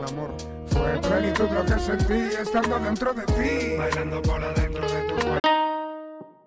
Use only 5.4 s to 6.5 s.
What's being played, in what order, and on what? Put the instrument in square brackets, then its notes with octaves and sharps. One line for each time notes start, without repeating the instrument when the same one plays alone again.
[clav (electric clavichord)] D#4 A#5